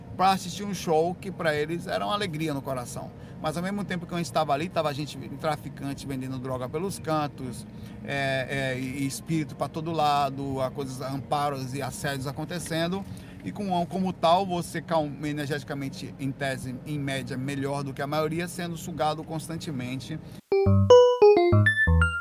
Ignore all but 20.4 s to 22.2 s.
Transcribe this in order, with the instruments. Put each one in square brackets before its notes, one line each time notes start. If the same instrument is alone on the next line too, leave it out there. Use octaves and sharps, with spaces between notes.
[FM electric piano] G4
G2
B4
G#4
F4
G#2
A6
E2
F6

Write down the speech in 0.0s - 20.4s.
para assistir um show que para eles era uma alegria no coração. Mas ao mesmo tempo que gente estava ali, estava gente traficante vendendo droga pelos cantos, é, é, e espírito para todo lado, a coisas, amparos e assédios acontecendo. E com, como tal, você energeticamente, em tese, em média, melhor do que a maioria, sendo sugado constantemente